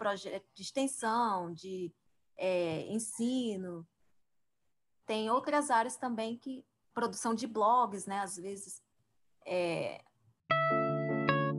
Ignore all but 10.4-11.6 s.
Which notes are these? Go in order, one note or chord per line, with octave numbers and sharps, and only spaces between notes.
D3 E5
A3 C#4 F4 A4
D3
A3 C#4 F4 A4
D3 C#5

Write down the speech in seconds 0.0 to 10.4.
projeto de extensão, de é, ensino, tem outras áreas também que produção de blogs, né? Às vezes, é,